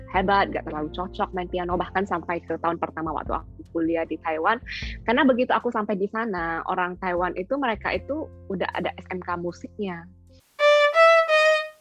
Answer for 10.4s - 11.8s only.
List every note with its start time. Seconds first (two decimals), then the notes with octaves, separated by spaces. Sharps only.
10.60 D5
10.95 E5
11.30 D#5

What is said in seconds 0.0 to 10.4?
hebat, nggak terlalu cocok main piano, bahkan sampai ke tahun pertama waktu aku kuliah di Taiwan. Karena begitu aku sampai di sana, orang Taiwan itu mereka itu udah ada SMK musiknya.